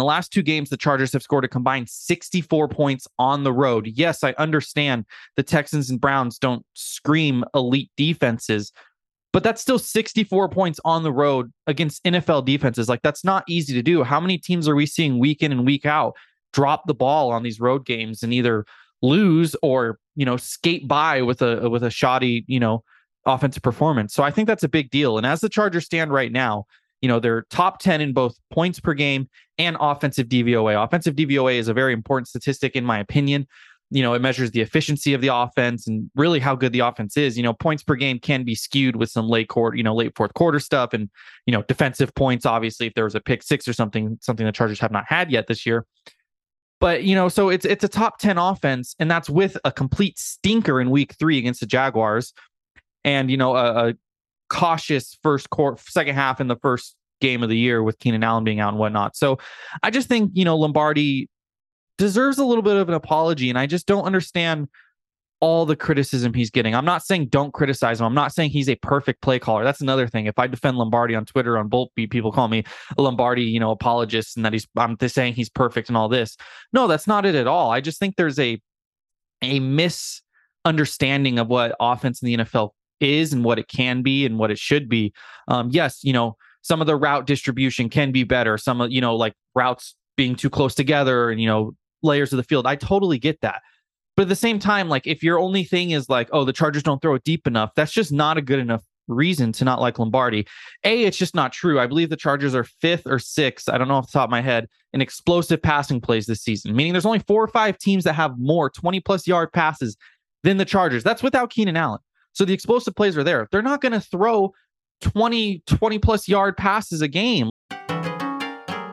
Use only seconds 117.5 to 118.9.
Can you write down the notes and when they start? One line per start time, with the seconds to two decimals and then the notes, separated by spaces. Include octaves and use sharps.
117.71 G4 F#5
117.89 D3 E3 G3 F#4 E5 F#5
118.03 F3 G#4 B4 D#5
118.20 C#4 D#4 F#4
118.40 A#4 C#5 D5 F5 G5 G#5
118.68 F#3 G3 A3 G#4 A#4